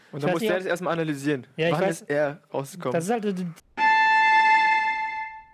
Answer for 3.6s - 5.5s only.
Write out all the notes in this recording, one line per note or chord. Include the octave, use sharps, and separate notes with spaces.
A5 C7